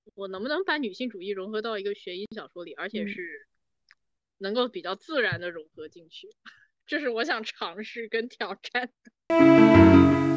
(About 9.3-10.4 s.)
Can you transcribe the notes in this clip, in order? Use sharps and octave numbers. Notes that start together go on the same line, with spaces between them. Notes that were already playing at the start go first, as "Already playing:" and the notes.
Already playing: E4
C#3
A3
F#2
C#3
C#3